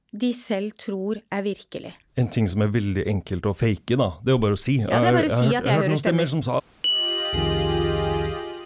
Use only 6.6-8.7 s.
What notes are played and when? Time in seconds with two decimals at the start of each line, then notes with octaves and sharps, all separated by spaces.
6.84 F4 G4 D#5 F#7
7.33 C2 F2 D#3 G#4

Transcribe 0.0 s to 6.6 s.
de selv tror er virkelig. En ting som er veldig enkelt å fake, da. Det er jo bare å si. Ja, det er bare å si at jeg, jeg, jeg hører noen stemmer som sa